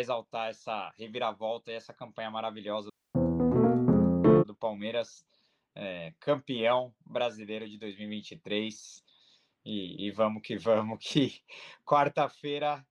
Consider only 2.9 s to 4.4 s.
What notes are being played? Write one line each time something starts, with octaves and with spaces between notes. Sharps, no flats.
E2 C4
B3
B2 A3
A#3
F2 G#3
D3 F3 A3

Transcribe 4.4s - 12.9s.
do Palmeiras, é, campeão brasileiro de 2023. E, e, vamos que vamos, que quarta-feira